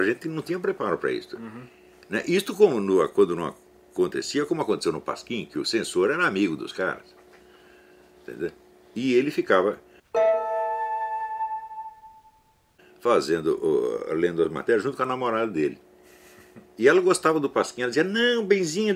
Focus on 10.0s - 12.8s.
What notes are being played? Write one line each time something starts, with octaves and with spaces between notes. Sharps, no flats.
A#4 E5 A5